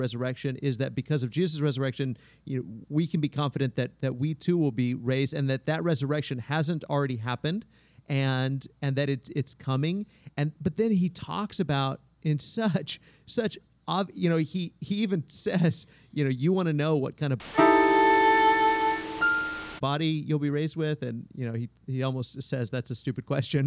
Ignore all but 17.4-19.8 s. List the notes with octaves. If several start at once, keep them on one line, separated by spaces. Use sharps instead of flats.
D#4 E4 G4 A4
F6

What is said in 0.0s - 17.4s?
resurrection is that because of Jesus' resurrection, you know, we can be confident that that we too will be raised, and that that resurrection hasn't already happened, and and that it's it's coming. And but then he talks about in such such you know he he even says you know you want to know what kind of